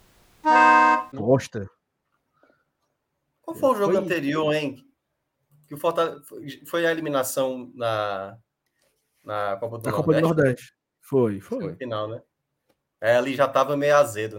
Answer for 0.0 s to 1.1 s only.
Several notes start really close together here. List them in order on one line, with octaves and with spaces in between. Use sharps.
D#4 B3 C5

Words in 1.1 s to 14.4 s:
né? Qual foi o jogo Foi- anterior, hein? Que o Fortaleza foi, a eliminação na, na Copa do Na Nordeste? Copa do Nordeste. Foi, foi. Final, né? É, ali já tava meio azedo,